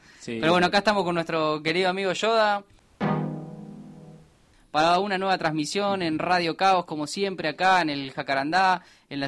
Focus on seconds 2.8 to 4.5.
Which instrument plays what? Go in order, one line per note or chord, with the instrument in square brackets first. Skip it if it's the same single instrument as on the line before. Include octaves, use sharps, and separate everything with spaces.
[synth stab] D#3 F3 G3 G#3 B3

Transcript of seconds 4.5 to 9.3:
para una nueva transmisión en Radio Caos, como siempre, acá en el Jacarandá, en la